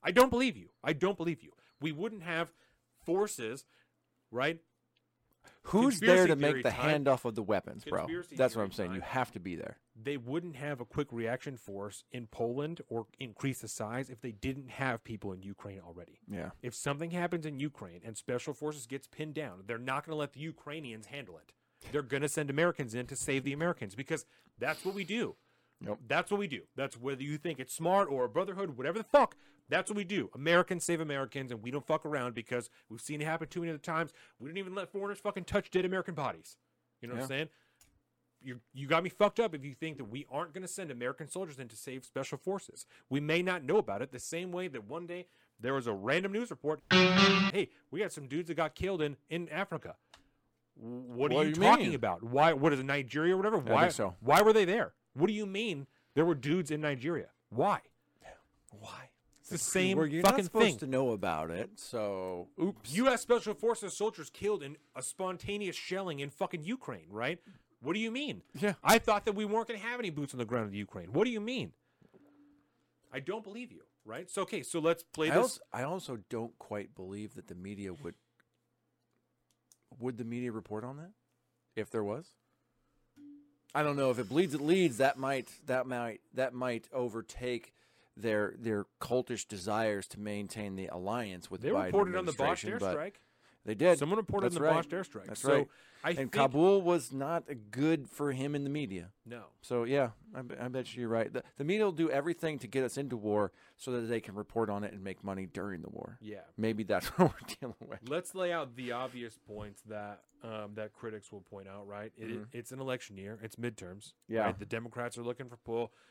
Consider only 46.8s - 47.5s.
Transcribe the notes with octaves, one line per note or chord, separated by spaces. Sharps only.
F#3
G3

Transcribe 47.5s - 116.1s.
Hey, we got some dudes that got killed in in Africa. What are you, you talking mean? about? Why? What is it, Nigeria or whatever? Why? think so. Why were they there? What do you mean there were dudes in Nigeria? Why? Why? It's the same Well, you're fucking not supposed thing. to know about it, so oops. U.S. Special Forces soldiers killed in a spontaneous shelling in fucking Ukraine, right? What do you mean? Yeah. I thought that we weren't going to have any boots on the ground in Ukraine. What do you mean? I don't believe you, right? So okay, so let's play I this. also, I also don't quite believe that the media would. Would the media report on that? If there was, I don't know. If it bleeds, it leads. That might that might that might overtake their their cultish desires to maintain the alliance with they the Biden reported on the botched airstrike. They did. Someone reported That's on the right. botched airstrike. That's So, right. I and think- Kabul was not good for him in the media. No. So yeah, I, I bet you you're right. The, the media will do everything to get us into war so that they can report on it and make money during the war. Yeah. Maybe that's what we're dealing with. Let's lay out the obvious points that um, that critics will point out. Right, it, it's an election year. It's midterms. Mm-hmm. Yeah. right? the Democrats are looking for pull.